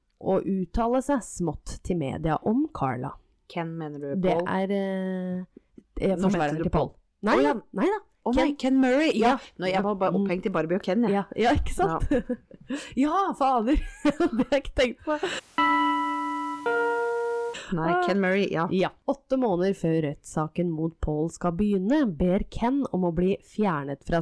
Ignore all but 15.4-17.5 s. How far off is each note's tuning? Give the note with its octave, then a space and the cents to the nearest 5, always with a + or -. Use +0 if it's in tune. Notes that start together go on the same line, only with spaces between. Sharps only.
D4 +0 B5 +0 E6 +0
A#4 +15 F5 +10